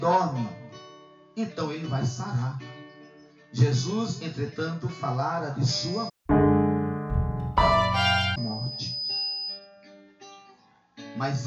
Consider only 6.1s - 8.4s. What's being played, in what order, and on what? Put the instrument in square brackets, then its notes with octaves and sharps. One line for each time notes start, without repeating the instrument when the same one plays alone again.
[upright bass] F#2 [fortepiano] D3 G#3
[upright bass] B1 E2
[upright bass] F#2 A#2 [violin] D5 [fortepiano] E5 B5
[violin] F5 G5